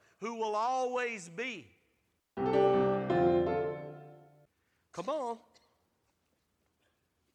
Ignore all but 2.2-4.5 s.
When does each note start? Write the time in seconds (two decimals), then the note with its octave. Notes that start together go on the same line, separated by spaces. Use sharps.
2.37 C2 C3 G4
2.46 A4
2.53 D4 G4
2.74 C2 C3
3.10 F2 D3 C4 F4
3.46 D3 F4 A4